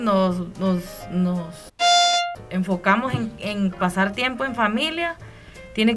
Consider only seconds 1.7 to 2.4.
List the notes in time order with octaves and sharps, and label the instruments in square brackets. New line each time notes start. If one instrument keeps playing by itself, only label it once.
[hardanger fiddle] F5